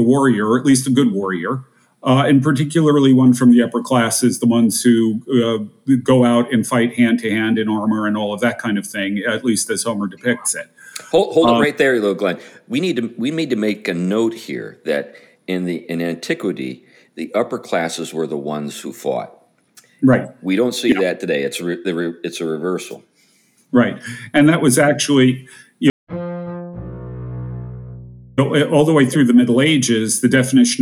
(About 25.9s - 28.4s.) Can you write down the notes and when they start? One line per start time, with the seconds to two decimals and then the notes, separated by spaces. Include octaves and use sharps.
26.08 F3
26.74 B1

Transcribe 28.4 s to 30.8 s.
know all the way through the Middle Ages. The definition